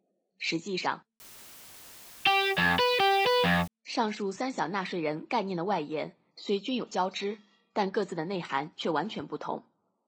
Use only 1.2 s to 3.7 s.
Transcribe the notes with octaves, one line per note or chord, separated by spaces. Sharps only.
G4
F2
B4
G4
B4
F2